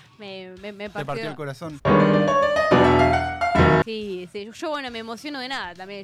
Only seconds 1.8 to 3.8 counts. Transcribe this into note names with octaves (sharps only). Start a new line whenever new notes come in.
G2 D#3 G#3 B3 D4 C#5
D5
D5
C#5
D5
D#5
E2 B2 F#3 B3 D4 D5
E5
F5
F#5
F5
F1 D#3 F#3 E5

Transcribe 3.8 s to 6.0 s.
Sí, sí. Yo, yo, bueno, me emociono de nada también.